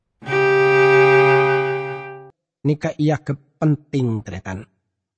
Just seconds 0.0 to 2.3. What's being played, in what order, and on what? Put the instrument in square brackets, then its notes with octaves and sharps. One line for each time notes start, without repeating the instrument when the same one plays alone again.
[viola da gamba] C#3 G4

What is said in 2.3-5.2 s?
nika iya kepenting tretan.